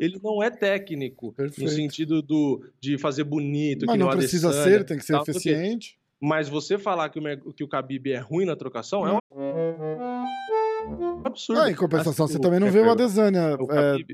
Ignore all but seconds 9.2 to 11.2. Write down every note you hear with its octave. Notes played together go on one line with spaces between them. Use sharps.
C#3
E3
D#3
B3
G5
A4
D2
F4
D#2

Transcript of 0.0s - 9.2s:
ele não é técnico Perfeito. no sentido do, de fazer bonito, Mas que não precisa Adesanya, ser, tem que ser tal, eficiente. Mas você falar que o, que o Khabib é ruim na trocação é um Não.